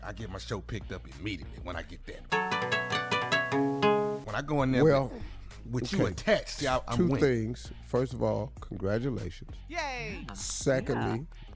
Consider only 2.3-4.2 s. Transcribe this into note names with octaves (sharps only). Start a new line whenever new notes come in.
F#3 A4 C#5
B4 D5
B2
C#5 E5
B2 D5 F#5
B4 D5
B2
C#5 E5
C#3
G#3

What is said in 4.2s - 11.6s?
When I go in there Well, with, with you okay. attached, I, I'm Two winning. things. First of all, congratulations. Yay! Secondly,